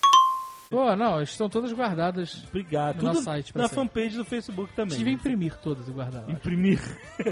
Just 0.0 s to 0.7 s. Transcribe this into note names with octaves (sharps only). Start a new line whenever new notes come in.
C#6
C6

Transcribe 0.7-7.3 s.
Pô, não, estão todas guardadas. Obrigado. No Tudo nosso site, na sempre. fanpage do Facebook também. Tive a imprimir todas e guardar. imprimir.